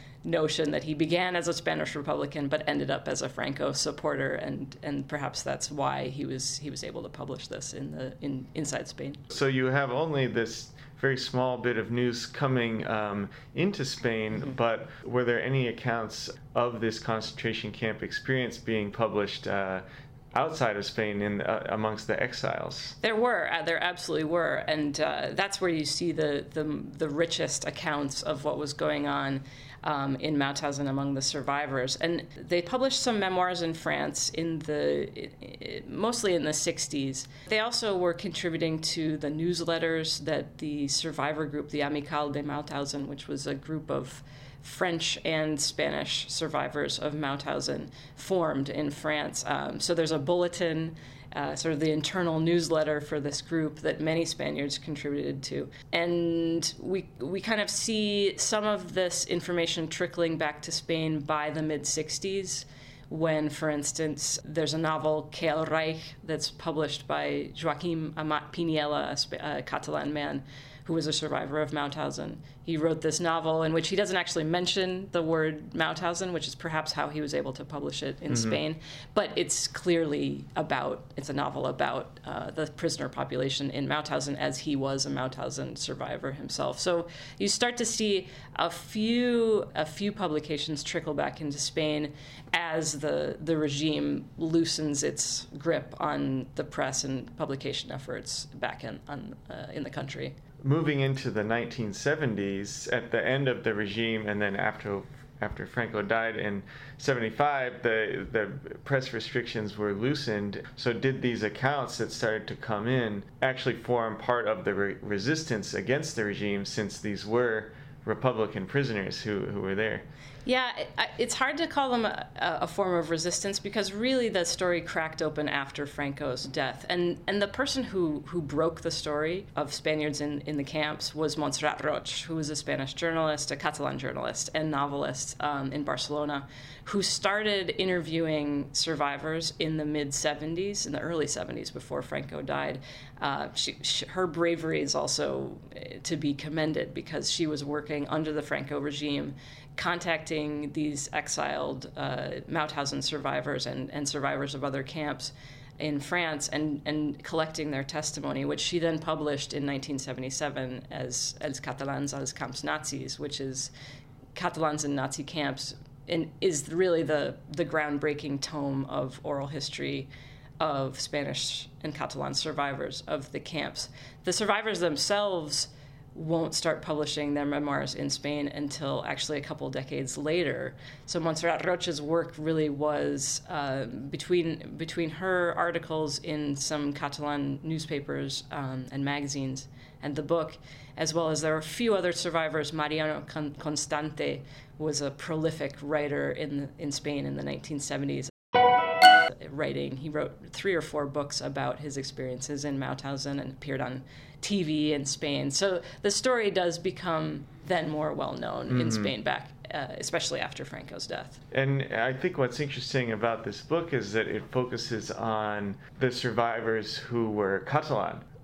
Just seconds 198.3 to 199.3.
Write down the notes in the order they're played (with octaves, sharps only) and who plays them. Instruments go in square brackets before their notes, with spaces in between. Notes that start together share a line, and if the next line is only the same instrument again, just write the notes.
[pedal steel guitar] B4 F#5 B5
E5
[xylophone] F#5 F#6 F#7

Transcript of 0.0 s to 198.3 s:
notion that he began as a Spanish Republican but ended up as a Franco supporter, and and perhaps that's why he was he was able to publish this in the in inside Spain. So you have only this very small bit of news coming um, into Spain, mm-hmm. but were there any accounts of this concentration camp experience being published uh, outside of Spain in uh, amongst the exiles. There were, uh, there absolutely were, and uh, that's where you see the, the, the richest accounts of what was going on um, in Mauthausen among the survivors. And they published some memoirs in France in the mostly in the 60s. They also were contributing to the newsletters that the survivor group, the Amicale de Mauthausen, which was a group of French and Spanish survivors of Mauthausen formed in France. Um, so there's a bulletin, uh, sort of the internal newsletter for this group that many Spaniards contributed to, and we we kind of see some of this information trickling back to Spain by the mid '60s. When, for instance, there's a novel, Que Reich, that's published by Joaquim Amat Piniella, a, a Catalan man, who was a survivor of Mauthausen. He wrote this novel in which he doesn't actually mention the word Mauthausen, which is perhaps how he was able to publish it in mm-hmm. Spain. But it's clearly about, it's a novel about uh, the prisoner population in Mauthausen as he was a Mauthausen survivor himself. So you start to see a few, a few publications trickle back into Spain as the, the regime loosens its grip on the press and publication efforts back in, on, uh, in the country moving into the 1970s, at the end of the regime, and then after after Franco died in 75, the the press restrictions were loosened. So did these accounts that started to come in actually form part of the re- resistance against the regime, since these were Republican prisoners who, who were there? Yeah, it's hard to call them a, a, form of resistance because really the story cracked open after Franco's death, and and the person who who broke the story of Spaniards in, in the camps was Montserrat Roig, who was a Spanish journalist, a Catalan journalist, and novelist um, in Barcelona, who started interviewing survivors in the mid '70s, in the early '70s, before Franco died. Uh, she, she, her bravery is also eh, to be commended because she was working under the Franco regime contacting these exiled uh, Mauthausen survivors and, and survivors of other camps in France and, and collecting their testimony, which she then published in 1977 as Els Catalans als Camps Nazis, which is Catalans in Nazi camps, and is really the, the groundbreaking tome of oral history of Spanish and Catalan survivors of the camps. The survivors themselves won't start publishing their memoirs in Spain until actually a couple decades later. So Montserrat Roig's work really was uh, between between her articles in some Catalan newspapers um, and magazines and the book, as well as there are a few other survivors. Mariano Constante was a prolific writer in in Spain in the 1970s.